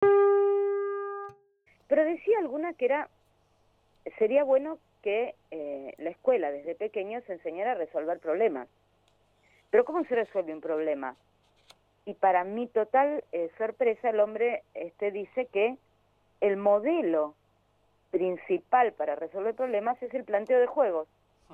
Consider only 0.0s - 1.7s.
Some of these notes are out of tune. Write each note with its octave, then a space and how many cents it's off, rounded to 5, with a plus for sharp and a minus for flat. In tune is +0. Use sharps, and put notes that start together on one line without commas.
G4 +40